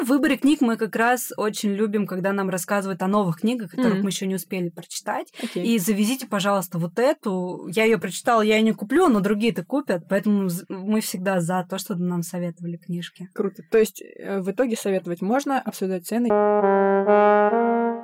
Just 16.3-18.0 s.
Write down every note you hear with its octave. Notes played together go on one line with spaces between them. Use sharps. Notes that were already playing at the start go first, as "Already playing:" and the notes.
Already playing: G#3
G3
G#3
A#3